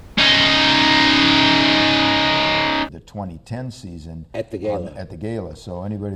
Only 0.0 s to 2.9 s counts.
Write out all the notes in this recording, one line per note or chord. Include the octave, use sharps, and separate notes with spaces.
C#4 D#4